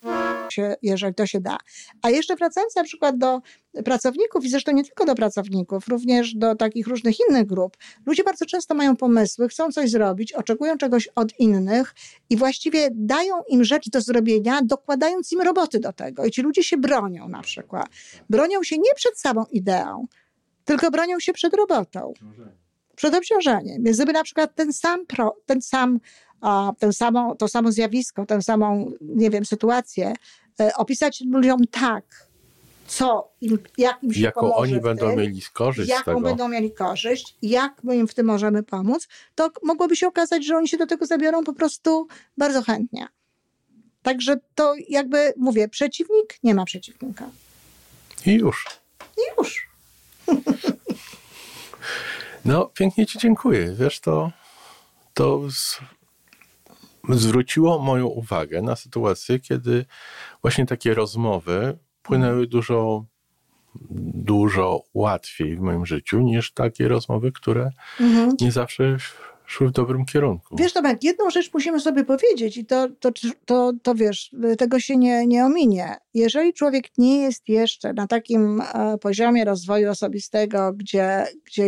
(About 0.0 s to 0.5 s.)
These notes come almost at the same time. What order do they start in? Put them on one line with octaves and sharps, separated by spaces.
A#3 F4 E4 C#5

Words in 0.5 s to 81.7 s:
się, jeżeli to się da. A jeszcze wracając na przykład do pracowników, i zresztą nie tylko do pracowników, również do takich różnych innych grup, ludzie bardzo często mają pomysły, chcą coś zrobić, oczekują czegoś od innych i właściwie dają im rzecz do zrobienia, dokładając im roboty do tego. I ci ludzie się bronią na przykład. Bronią się nie przed samą ideą, tylko bronią się przed robotą. Przed obciążeniem. Więc gdyby na przykład ten sam, pro, ten sam a, tę samą, to samo zjawisko, tę samą, nie wiem, sytuację, e, opisać ludziom tak, co im, jak im się Jaką pomoże oni będą tym, mieli korzyść jaką z tego. będą mieli korzyść, jak my im w tym możemy pomóc, to mogłoby się okazać, że oni się do tego zabiorą po prostu bardzo chętnie. Także to jakby, mówię, przeciwnik nie ma przeciwnika. I już. I już. no, pięknie Ci dziękuję. Wiesz, to, to z zwróciło moją uwagę na sytuację, kiedy właśnie takie rozmowy płynęły dużo, dużo łatwiej w moim życiu niż takie rozmowy, które mhm. nie zawsze szły w dobrym kierunku. Wiesz, Tomek, jedną rzecz musimy sobie powiedzieć i to, to, to, to wiesz, tego się nie, nie ominie. Jeżeli człowiek nie jest jeszcze na takim e, poziomie rozwoju osobistego, gdzie, gdzie